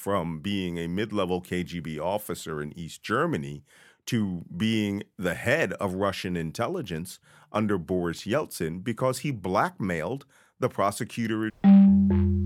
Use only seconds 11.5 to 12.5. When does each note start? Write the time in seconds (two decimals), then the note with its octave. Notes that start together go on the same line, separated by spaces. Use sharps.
11.64 G3
11.88 F2
12.10 F2